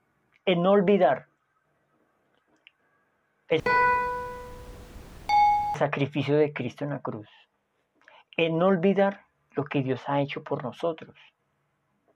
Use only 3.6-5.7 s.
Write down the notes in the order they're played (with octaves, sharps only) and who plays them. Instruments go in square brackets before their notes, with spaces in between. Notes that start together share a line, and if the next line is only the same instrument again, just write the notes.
[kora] B4
[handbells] G#5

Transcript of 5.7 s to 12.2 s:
sacrificio de Cristo en la cruz, en no olvidar lo que Dios ha hecho por nosotros.